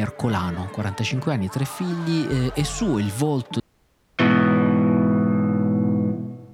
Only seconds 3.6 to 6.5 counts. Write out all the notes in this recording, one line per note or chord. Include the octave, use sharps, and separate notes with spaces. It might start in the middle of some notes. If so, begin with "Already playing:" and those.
G#2 B2 E3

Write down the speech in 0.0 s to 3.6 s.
Ercolano, 45 anni, tre figli, eh, e suo il volto